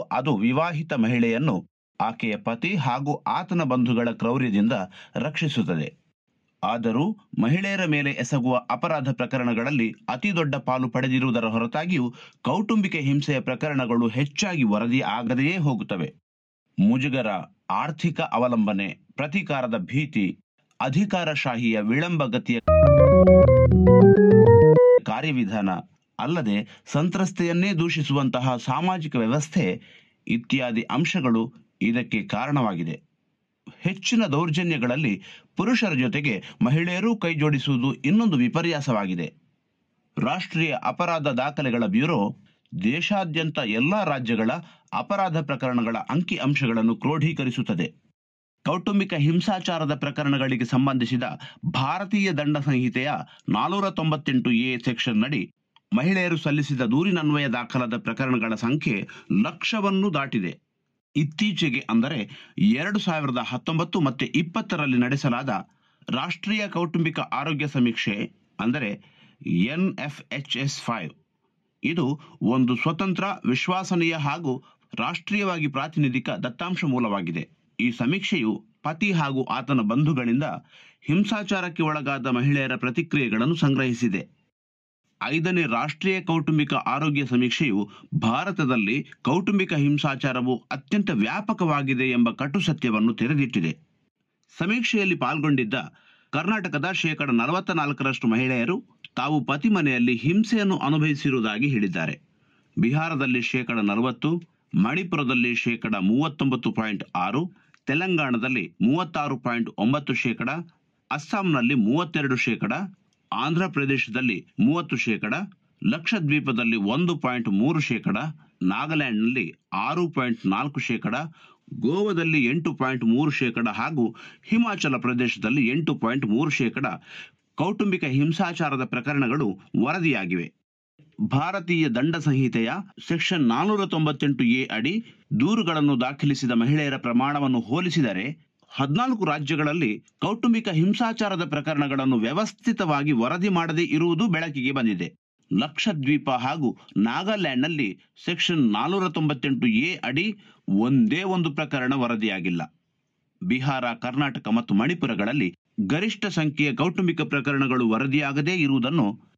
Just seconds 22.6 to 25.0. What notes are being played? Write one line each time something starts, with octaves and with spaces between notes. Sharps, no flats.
E2 D#5
C#3 D5
E2 C5
F#3 C#5
E2 C#5
B2 C5
E2
F#3
A#2 B4
G3 G4
G3 G#4
A#2 A4
G2 A#4
D#3
B4